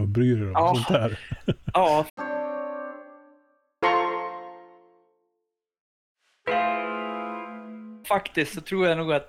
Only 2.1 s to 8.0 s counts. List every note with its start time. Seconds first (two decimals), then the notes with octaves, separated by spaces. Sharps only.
2.17 C4 D4 G4 C#5
3.83 F4 A4 C5 A#5 C6 C#6
6.47 A3 E4 F4 G#4 B4 C5 F5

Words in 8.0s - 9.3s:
faktiskt så tror jag nog att